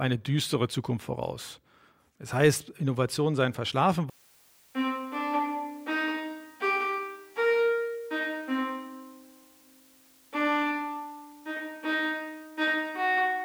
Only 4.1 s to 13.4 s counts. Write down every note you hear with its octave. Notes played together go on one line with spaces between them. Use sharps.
C4
D4
D#4
G4
A#4
D#4
C4
D4
D#4
D#4
D#4
F#4